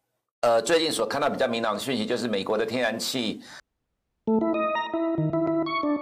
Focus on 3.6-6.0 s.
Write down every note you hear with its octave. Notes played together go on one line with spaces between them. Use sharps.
A3
E4
D#5
A#5
E4
D#3
E4
E4
C#6
D4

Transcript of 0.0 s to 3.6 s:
呃，最近所看到比较明朗的讯息，就是美国的天然气，